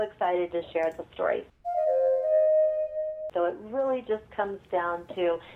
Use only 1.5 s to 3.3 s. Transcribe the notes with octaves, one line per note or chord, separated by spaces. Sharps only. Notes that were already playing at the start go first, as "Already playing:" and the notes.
F5
D#5
C5
D#5